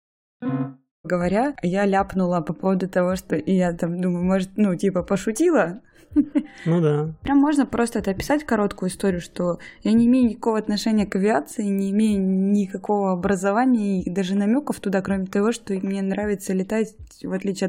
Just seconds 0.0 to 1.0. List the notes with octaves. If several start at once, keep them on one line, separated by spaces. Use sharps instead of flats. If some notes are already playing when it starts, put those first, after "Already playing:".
C#3 B3 C4